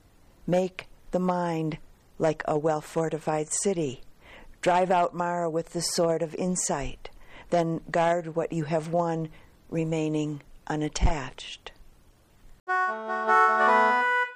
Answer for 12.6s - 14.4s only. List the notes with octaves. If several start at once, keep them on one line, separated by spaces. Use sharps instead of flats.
F#4
A3
F#4
F#4 A4
A3
D5
B3 B4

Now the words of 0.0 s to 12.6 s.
make the mind like a well fortified city. Drive out Mara with the sword of insight, then guard what you have won, remaining unattached.